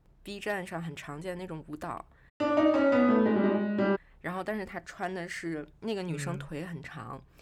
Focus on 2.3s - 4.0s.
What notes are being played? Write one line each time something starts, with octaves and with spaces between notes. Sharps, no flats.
D4
D#4
C#4
B3
A3
G#3
G3
G#3
G3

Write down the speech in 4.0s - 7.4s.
然后但是她穿的是那个女生腿很长，